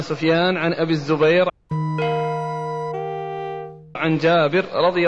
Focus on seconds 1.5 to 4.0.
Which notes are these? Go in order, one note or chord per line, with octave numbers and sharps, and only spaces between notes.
D#3 B5
A#4 F5
G4